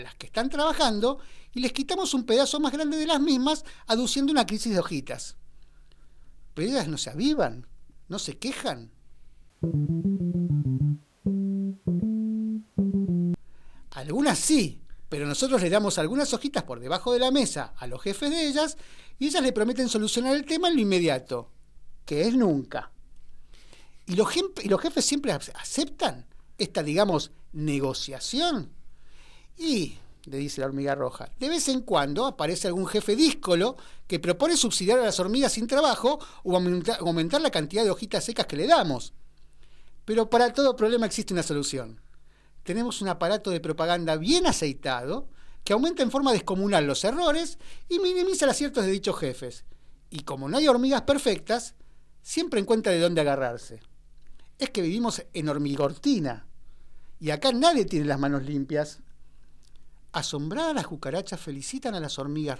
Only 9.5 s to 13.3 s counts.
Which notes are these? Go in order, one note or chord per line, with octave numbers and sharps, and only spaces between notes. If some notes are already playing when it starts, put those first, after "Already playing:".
E3
D3
E3
G3
F3
F3
D3
C3
D3
G3
F3
A3
G3
G3
F3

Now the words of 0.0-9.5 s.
las que están trabajando y les quitamos un pedazo más grande de las mismas, aduciendo una crisis de hojitas. Pero ellas no se avivan, no se quejan.